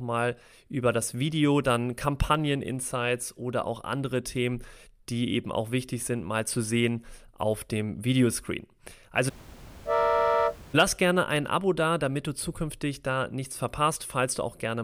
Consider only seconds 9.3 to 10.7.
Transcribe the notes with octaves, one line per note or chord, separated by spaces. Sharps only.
A#4 D5 E5